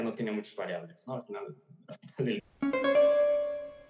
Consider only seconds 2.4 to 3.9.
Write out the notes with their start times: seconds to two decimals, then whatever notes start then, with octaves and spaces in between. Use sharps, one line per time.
2.62 C#4
2.73 C5
2.84 C#5
2.95 D5